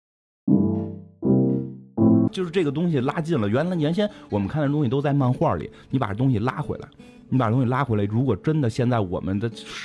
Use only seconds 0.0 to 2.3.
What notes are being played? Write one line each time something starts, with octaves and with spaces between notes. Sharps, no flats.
G2 E3 A3
C3 G3 A#3 E4
A2 F3 C4 E4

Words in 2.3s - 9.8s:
就是这个东西拉近了。原来原先我们看的东西都在漫画里，你把这东西拉回来，你把东西拉回来。如果真的现在我们的